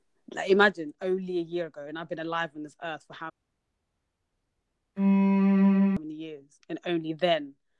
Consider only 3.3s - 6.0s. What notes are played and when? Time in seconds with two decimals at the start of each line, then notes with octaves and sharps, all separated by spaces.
4.99 G3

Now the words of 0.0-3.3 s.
like imagine only a year ago, and I've been alive on this earth for how